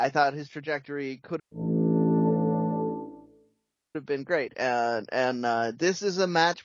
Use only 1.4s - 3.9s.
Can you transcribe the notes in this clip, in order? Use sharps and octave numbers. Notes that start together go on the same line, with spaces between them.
A1 D4 A4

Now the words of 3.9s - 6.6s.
have been great. And, and, uh, this is a match